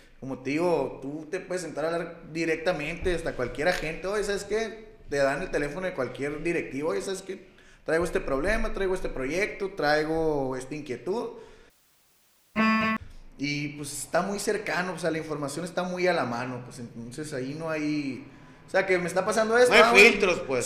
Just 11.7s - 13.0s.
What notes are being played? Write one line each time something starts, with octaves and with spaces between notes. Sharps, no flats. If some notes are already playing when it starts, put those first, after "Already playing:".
A3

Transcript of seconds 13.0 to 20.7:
Y pues está muy cercano, o sea, la información está muy a la mano, pues entonces ahí no hay... O sea, que me está pasando esto. No hay ah, filtros, pues.